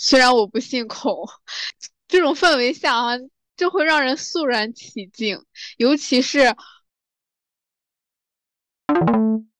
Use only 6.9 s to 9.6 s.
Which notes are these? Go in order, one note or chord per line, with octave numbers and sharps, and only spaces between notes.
D4
F4
E3
A#3
A3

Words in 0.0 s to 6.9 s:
虽然我不信孔，这种氛围下啊，就会让人肃然起敬。尤其是